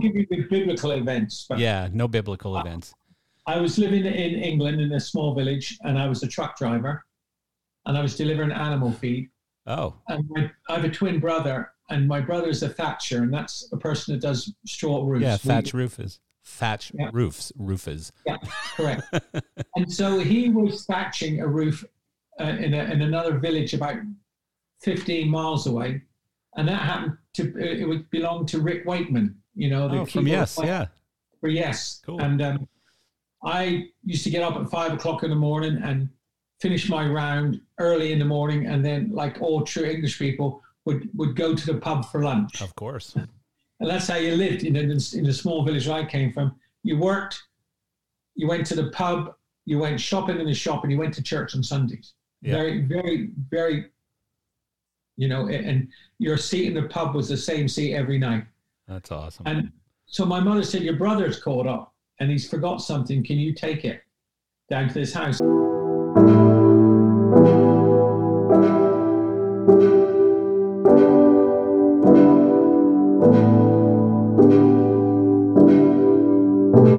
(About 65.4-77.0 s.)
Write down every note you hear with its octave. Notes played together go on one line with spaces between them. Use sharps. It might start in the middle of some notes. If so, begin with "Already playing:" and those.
Already playing: E3 B3 E4 G4
A2 G3 E4
E3 G3 B3
G3 E4 G4
G3 E4 G4
D3 B3 D4 G4
D3 G3 B3 E4
A2 E3 B3 D4
D3 B3 G4
D3 G3 B3 E4
B2 A3 G4